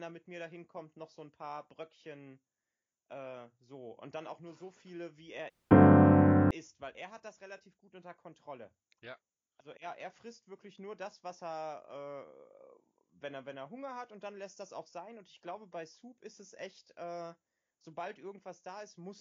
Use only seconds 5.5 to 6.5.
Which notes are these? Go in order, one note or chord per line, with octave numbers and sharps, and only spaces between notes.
G2 D3 F#3 A3 C4